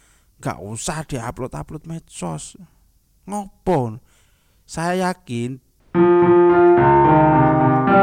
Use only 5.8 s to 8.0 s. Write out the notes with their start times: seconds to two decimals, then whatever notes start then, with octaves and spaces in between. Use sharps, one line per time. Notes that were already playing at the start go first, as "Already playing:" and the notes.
5.95 F3
6.22 F3
6.49 F4
6.77 C#2
7.05 D#3
7.32 C3
7.60 C3
7.87 G3